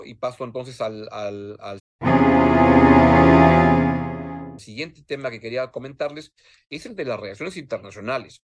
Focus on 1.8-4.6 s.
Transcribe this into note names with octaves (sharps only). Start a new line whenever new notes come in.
E2 C3 E3 C#4 F4 G#4